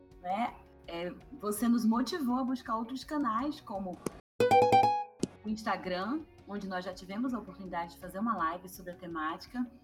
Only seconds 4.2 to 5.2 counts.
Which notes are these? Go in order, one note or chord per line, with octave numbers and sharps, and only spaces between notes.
B4
G5
G#5
G5
G#5